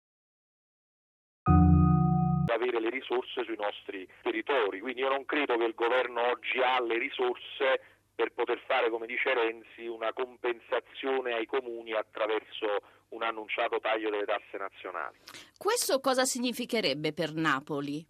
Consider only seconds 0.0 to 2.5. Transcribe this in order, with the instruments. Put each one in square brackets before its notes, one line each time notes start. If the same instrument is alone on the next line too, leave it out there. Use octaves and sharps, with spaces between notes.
[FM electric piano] E2 D3 F3 F#5 D#6